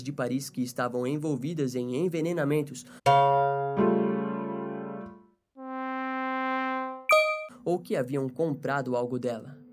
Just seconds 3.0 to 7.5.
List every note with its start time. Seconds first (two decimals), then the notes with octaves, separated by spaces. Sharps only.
3.06 C#3 F5
3.77 G3 A3 F4
5.58 C4
7.09 D#5 D#6 D7